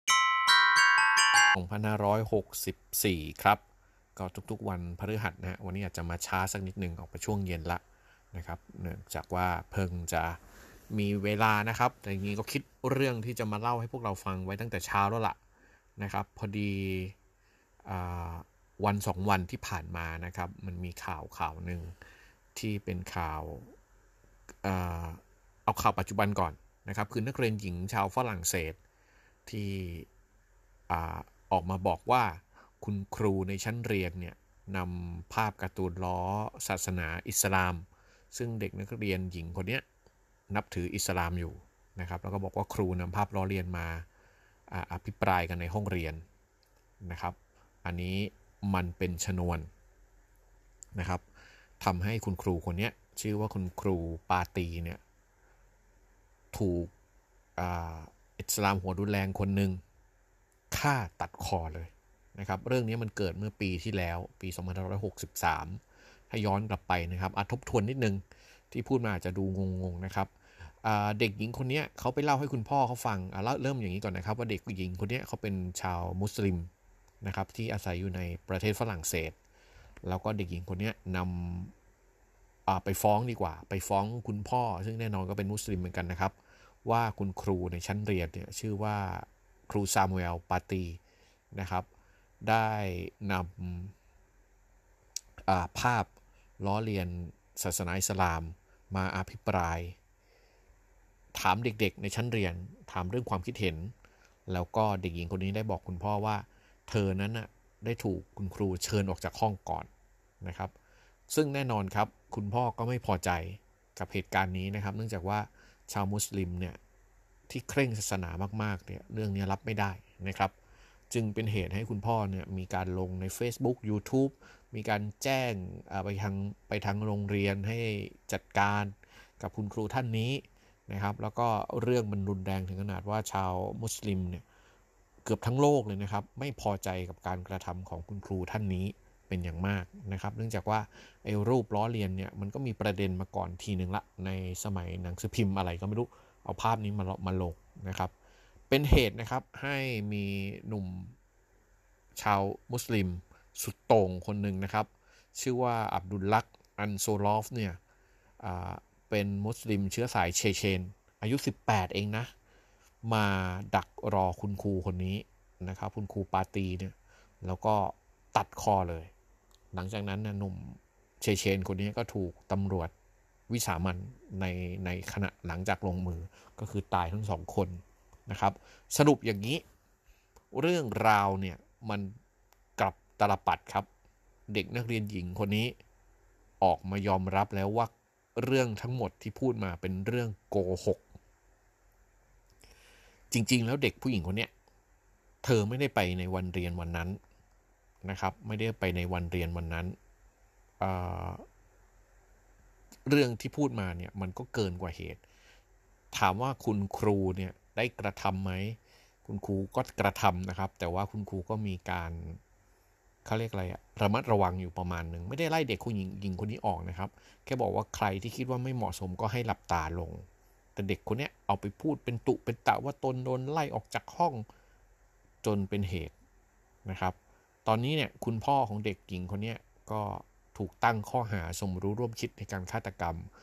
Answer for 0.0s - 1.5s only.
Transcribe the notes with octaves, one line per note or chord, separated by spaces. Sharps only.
C6 E6 B6 C#7 D7 F#7
B5 C#6 F6 G6 A#6 B6
C#6 G6 G#6 C#7 F7
A5
C#6 A6 D7 F7 F#7
G#5 G6 G#6 C7 F7